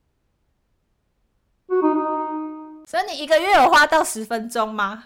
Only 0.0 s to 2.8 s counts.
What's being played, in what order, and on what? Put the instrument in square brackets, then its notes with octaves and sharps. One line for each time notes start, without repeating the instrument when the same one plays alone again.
[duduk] F#4
D#4
D#4